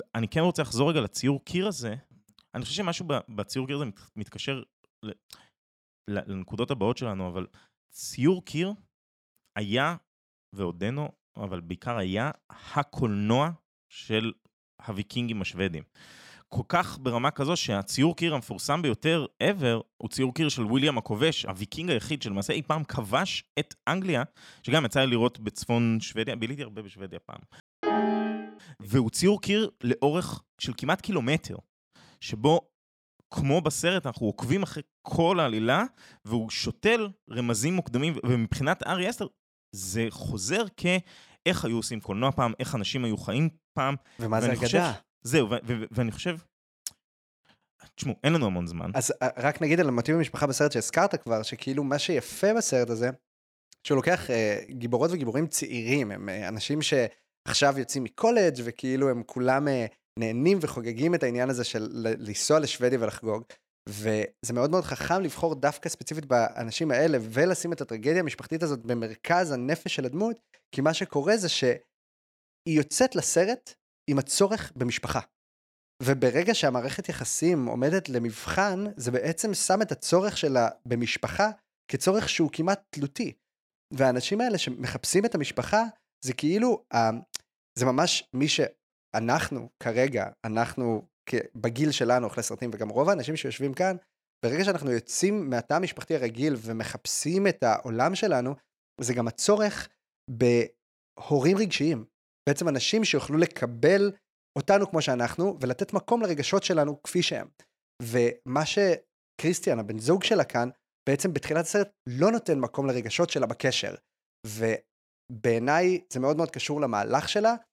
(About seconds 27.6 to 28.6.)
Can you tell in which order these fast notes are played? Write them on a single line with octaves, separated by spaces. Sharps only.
G#4 D#4 A3 G4